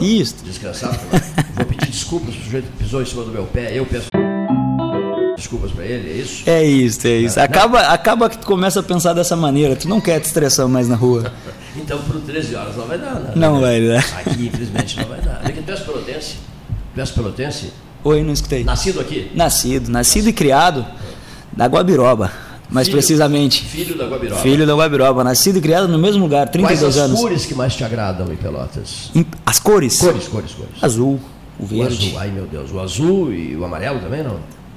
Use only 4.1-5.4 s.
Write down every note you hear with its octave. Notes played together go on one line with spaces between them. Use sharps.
G3 E4 G4
C2 C4 G#5
E4
G3 E4 G4 B4
E4 F#4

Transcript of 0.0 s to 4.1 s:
Isso. Descansar. vou pedir desculpas para o sujeito que pisou em cima do meu pé, eu peço